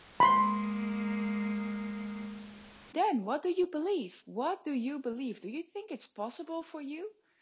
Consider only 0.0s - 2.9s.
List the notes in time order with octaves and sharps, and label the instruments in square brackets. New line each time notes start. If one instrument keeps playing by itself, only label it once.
[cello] G#3 A#3 [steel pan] B5 C6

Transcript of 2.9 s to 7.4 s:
then what do you believe? What do you believe? Do you think it's possible for you?